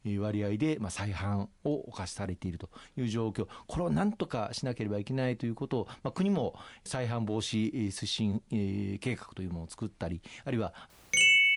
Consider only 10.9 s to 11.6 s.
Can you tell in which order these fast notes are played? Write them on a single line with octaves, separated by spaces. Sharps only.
C#7 F#7 E7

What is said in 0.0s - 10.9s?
割合でまあ再犯を犯されているという状況、これをなんとかしなければいけないということを、まあ、国も再犯防止推進計画というものを作ったり、あるいは